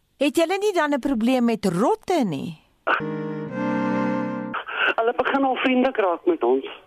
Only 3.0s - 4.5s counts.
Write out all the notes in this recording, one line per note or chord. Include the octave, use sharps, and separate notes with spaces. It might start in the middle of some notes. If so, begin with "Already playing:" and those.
Already playing: D#3 G#3 D4 A#4
C3 G3 A#3 D4 C5